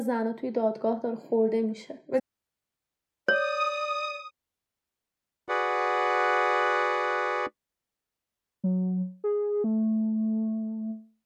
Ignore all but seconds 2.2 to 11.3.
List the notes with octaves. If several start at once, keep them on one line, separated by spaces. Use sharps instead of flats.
C#5 D5 D#6
F#4 G#4 B4 D5 F#5
F#3
G#4
A3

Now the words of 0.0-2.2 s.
زنها توی دادگاه داره خورده میشه. و